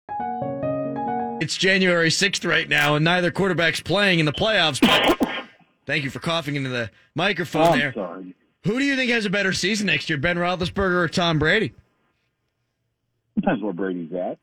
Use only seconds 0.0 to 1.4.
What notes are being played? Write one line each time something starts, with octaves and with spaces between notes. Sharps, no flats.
G#5
A#3 F#5
C#3 C#5
C#3 D#5
A#3
G#5
A#3 F#5
G#5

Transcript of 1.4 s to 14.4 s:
It's January sixth right now, and neither quarterback's playing in the playoffs. But thank you for coughing into the microphone I'm there. sorry. Who do you think has a better season next year, Ben Roethlisberger or Tom Brady? Depends where Brady's at.